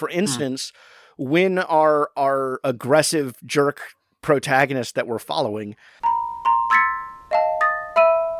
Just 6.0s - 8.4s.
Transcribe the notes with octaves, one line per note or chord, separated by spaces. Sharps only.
A#5 B5
A#5 C6
C6 E6 G#6 A6 B6 C#7
D#5 F5 A5
D#6 A6 A#6
E5 B5 E6 D#7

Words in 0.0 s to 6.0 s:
For hmm. instance, mm. when our our aggressive jerk protagonist that we're following,